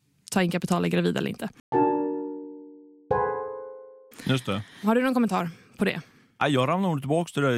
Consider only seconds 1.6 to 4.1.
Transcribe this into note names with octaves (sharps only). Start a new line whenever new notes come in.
D4 F#4 A#4 G#5 A5
G#4 A4 B4 C5 F#5 G#5